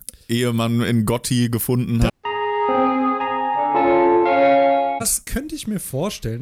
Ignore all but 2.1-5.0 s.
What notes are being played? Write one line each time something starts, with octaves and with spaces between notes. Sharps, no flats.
G#4 A#5
C4
G#5 A#5
D3
C#4 F4 A4 A5
C#4 F5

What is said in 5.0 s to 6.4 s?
Das könnte ich mir vorstellen.